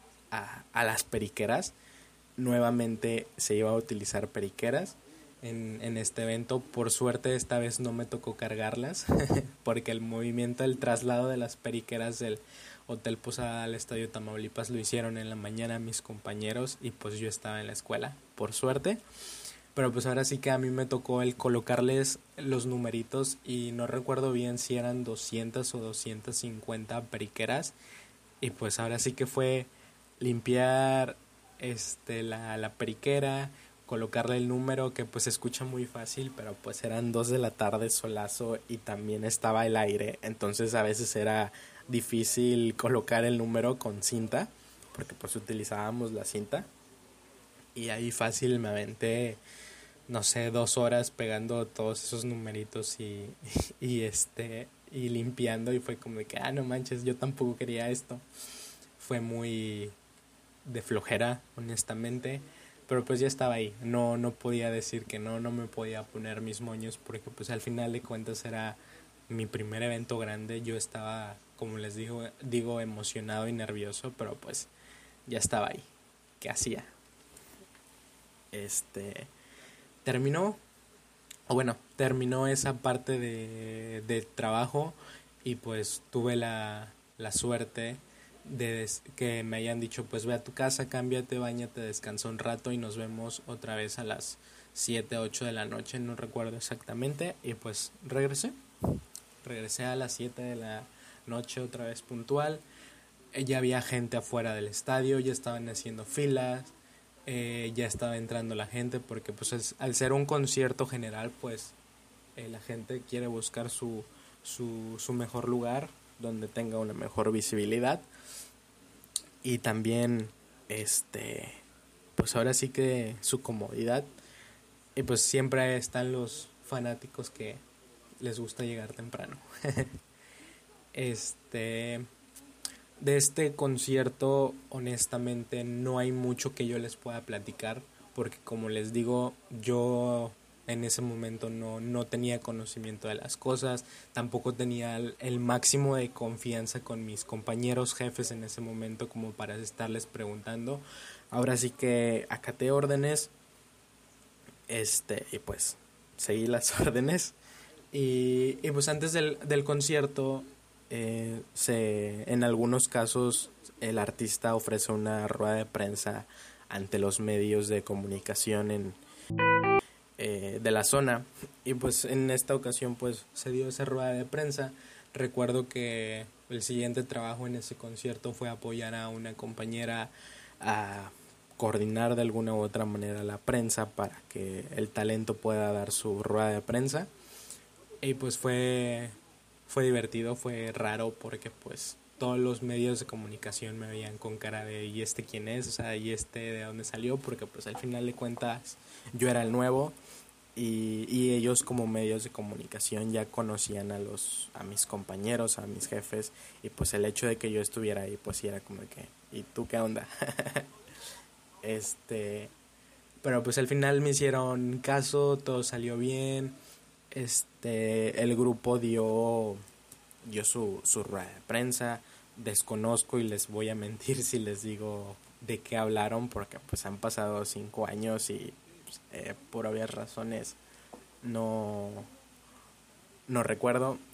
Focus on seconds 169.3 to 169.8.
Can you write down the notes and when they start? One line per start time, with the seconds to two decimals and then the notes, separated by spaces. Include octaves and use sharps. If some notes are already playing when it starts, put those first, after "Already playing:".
Already playing: A2 E3
169.39 B4
169.64 G4